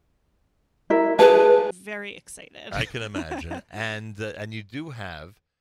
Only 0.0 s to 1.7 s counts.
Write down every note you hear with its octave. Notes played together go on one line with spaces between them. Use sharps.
E4 A#4 E5
G#4 B4 A5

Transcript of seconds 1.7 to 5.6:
very excited. I can imagine. and uh, and you do have